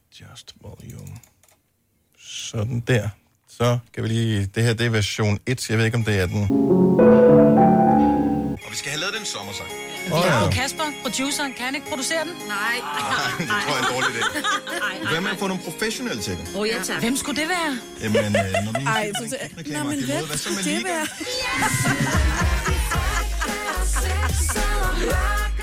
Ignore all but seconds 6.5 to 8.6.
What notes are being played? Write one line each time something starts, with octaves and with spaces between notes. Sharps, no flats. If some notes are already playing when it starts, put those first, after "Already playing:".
Already playing: C#3 G3 A3
F#3
A3 B4
D3 E5
F#3 G5
D2 G#5
C#3